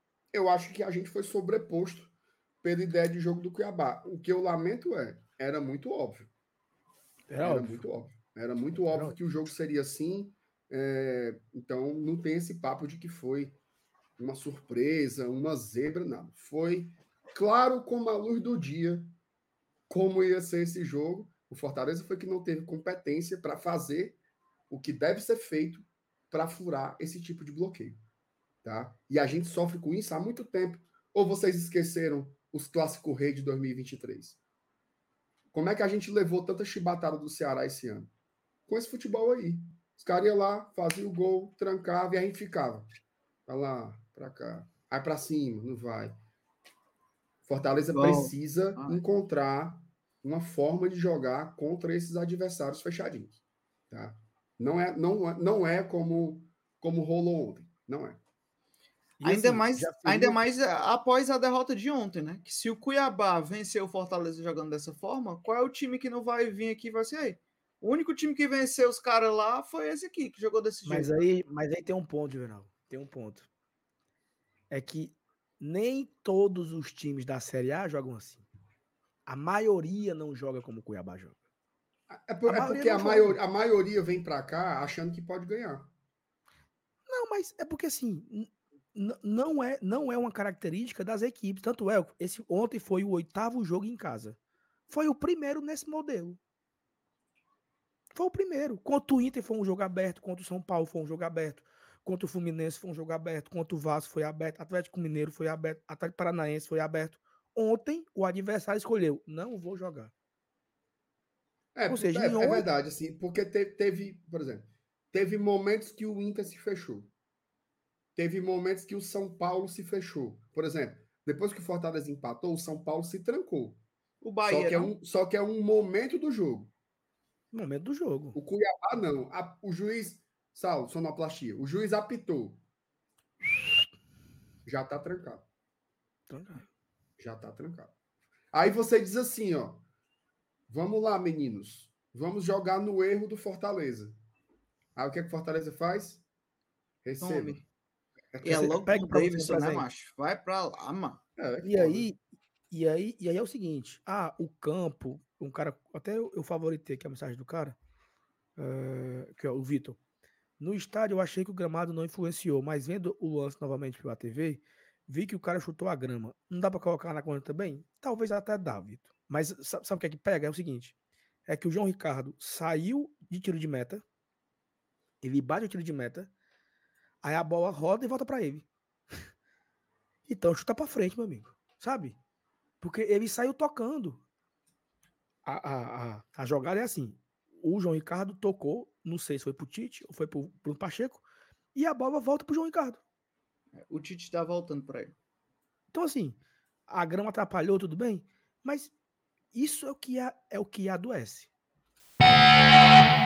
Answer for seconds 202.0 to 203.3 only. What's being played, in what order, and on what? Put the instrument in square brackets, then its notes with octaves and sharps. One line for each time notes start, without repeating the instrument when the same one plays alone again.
[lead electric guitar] D2 F#5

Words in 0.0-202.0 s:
eu acho que a gente foi sobreposto pela ideia de jogo do Cuiabá. O que eu lamento é era muito óbvio. Era, Era óbvio. muito óbvio. Era muito óbvio que o jogo seria assim. é, então não tem esse papo de que foi uma surpresa, uma zebra, nada. Foi claro como a luz do dia como ia ser esse jogo. O Fortaleza foi que não teve competência para fazer o que deve ser feito para furar esse tipo de bloqueio. Tá? E a gente sofre com isso há muito tempo. Ou vocês esqueceram os clássicos rei de 2023? Como é que a gente levou tanta chibatada do Ceará esse ano? Com esse futebol aí. Os caras iam lá, faziam o gol, trancavam e a gente ficava. Pra lá, pra cá. Aí pra cima, não vai. Fortaleza Bom. precisa Ah. encontrar uma forma de jogar contra esses adversários fechadinhos. Tá? Não, é, não, não é como, como rolou ontem. Não é. E ainda assim, mais, seria- ainda mais eh, após a derrota de ontem, né? Que se o Cuiabá venceu o Fortaleza jogando dessa forma, qual é o time que não vai vir aqui e vai ser aí? O único time que venceu os caras lá foi esse aqui, que jogou desse Mas jeito. aí, mas aí tem um ponto, Juvenal. Tem um ponto. É que nem todos os times da Série A jogam assim. A maioria não joga como o Cuiabá joga. É, por- A é porque a, maior, a maioria vem para cá achando que pode ganhar. Não, mas é porque assim, não é, não é uma característica das equipes. Tanto é, esse ontem foi o oitavo jogo em casa. Foi o primeiro nesse modelo. Foi o primeiro. Contra o Inter foi um jogo aberto, contra o São Paulo foi um jogo aberto, contra o Fluminense foi um jogo aberto, contra o Vasco foi aberto, Atlético Mineiro foi aberto, Atlético Paranaense foi aberto. Ontem o adversário escolheu, não vou jogar. É, Ou seja, é, é oito- verdade, assim, porque te- teve, por exemplo, teve momentos que o Inter se fechou. Teve momentos que o São Paulo se fechou. Por exemplo, depois que o Fortaleza empatou, o São Paulo se trancou. O Só Bahia que, é um, só que é um momento do jogo. Momento do jogo. O Cuiabá não. A- o juiz, Saulo, sonoplastia, o juiz apitou. Já tá trancado. Cara, Já tá trancado. Aí você diz assim, ó. Vamos lá, meninos. Vamos jogar no erro do Fortaleza. Aí o que, é que o Fortaleza faz? Receba. Tome. É Você logo pega o Davidson, né, macho? Vai pra lá, mano. É, é E aí, e aí, e aí é o seguinte: ah, o campo, um cara, até eu, eu favoritei aqui a mensagem do cara, eh, que é o Vitor. No estádio eu achei que o gramado não influenciou, mas vendo o lance novamente pela TV, vi que o cara chutou a grama. Não dá pra colocar na conta também? Talvez até dá, Vitor. Mas sa- sabe o que é que pega? É o seguinte: é que o João Ricardo saiu de tiro de meta, ele bate o tiro de meta, aí a bola roda e volta pra ele. Então chuta pra frente, meu amigo. Sabe? Porque ele saiu tocando. A, a, a, jogada é assim. O João Ricardo tocou, não sei se foi pro Tite ou foi pro Bruno Pacheco, e a bola volta pro João Ricardo. O Tite tá voltando pra ele. Então, assim, a grama atrapalhou, tudo bem, mas isso é o que, a- é o que adoece.